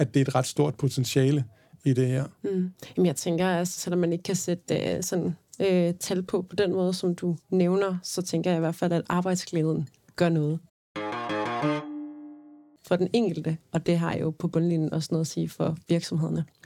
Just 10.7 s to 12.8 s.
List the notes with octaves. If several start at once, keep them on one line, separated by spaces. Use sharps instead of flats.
G#2
A#2
G#2
A#2
D3